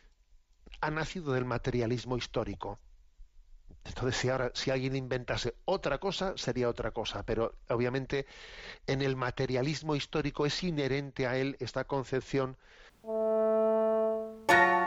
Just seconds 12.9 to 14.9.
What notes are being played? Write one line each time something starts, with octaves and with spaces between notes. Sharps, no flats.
A3
F#3 F4 C#5 A5 A#6